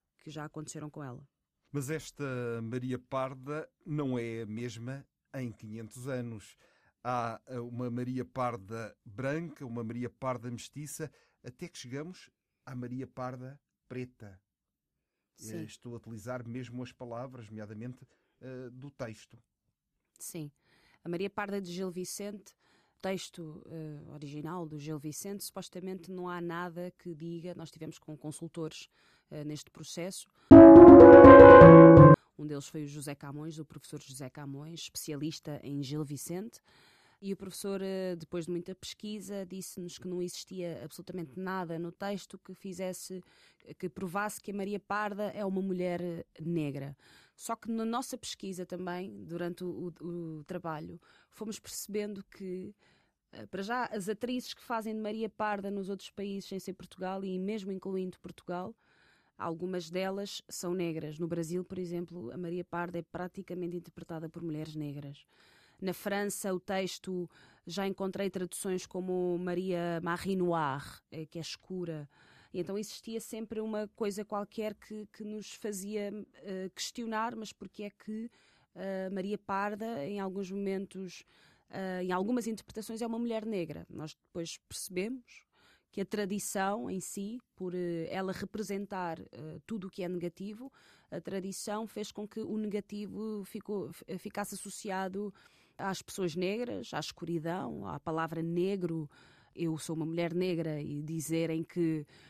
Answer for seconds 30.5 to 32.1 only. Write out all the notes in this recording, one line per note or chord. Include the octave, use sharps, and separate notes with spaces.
C#4 E4
F4
C#4
B4
C#5
C#4 C5
B4
C5
E3 C#5
D3 C5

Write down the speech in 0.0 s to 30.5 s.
que já aconteceram com ela. Mas esta Maria Parda não é a mesma em 500 anos há eh, uma Maria Parda branca, uma Maria Parda mestiça, até que chegamos à Maria Parda preta. Eh, Sim. Estou a utilizar mesmo as palavras, nomeadamente do texto. Sim. A Maria Parda de Gil Vicente, texto uh, original do Gil Vicente, supostamente não há nada que diga. Nós tivemos com consultores uh, neste processo.